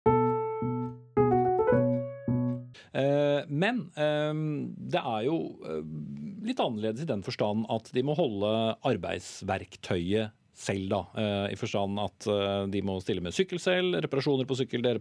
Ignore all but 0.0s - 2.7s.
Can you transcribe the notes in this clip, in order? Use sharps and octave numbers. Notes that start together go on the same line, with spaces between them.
B2 A4
B2
B2 G#4
F#4
F#4
A4
B4
B2 C#5
B2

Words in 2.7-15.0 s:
Uh, men uh, det er jo litt annerledes i den forstand at de må holde arbeidsverktøyet selv, da. Eh, I forstand at eh, de må stille med sykkel selv, reparasjoner på sykkel, dere